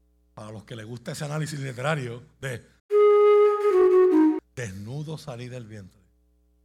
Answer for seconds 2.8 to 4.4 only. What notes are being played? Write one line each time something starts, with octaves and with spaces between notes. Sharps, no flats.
G#4
G#4
F#4
F#4
D#4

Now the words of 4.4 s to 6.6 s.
desnudo salir del vientre,